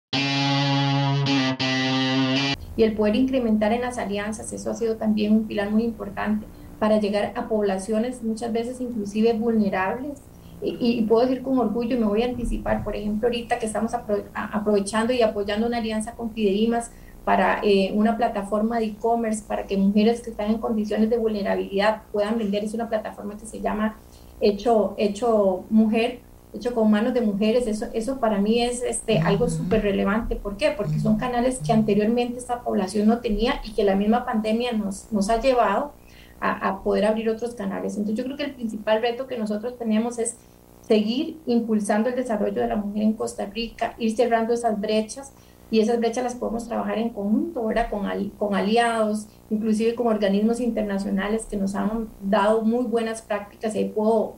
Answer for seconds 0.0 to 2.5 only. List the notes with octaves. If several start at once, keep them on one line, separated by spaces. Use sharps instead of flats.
C3
C#3
C#3
C3
C3
C#3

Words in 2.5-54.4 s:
Y el poder incrementar en las alianzas, eso ha sido también un pilar muy importante para llegar a poblaciones muchas veces inclusive vulnerables y, puedo decir con orgullo, y me voy a anticipar, por ejemplo, ahorita que estamos aprovechando y apoyando una alianza con Fideimas para eh, una plataforma de e-commerce para que mujeres que están en condiciones de vulnerabilidad puedan vender. Es una plataforma que se llama Hecho, Hecho Mujer, hecho con manos de mujeres. Eso, eso para mí es este, algo súper relevante. ¿Por qué? Porque son canales que anteriormente esta población no tenía y que la misma pandemia nos, nos ha llevado a, poder abrir otros canales. Entonces yo creo que el principal reto que nosotros tenemos es seguir impulsando el desarrollo de la mujer en Costa Rica, ir cerrando esas brechas y esas brechas las podemos trabajar en conjunto, ¿verdad? Con, con aliados, inclusive con organismos internacionales que nos han dado muy buenas prácticas y puedo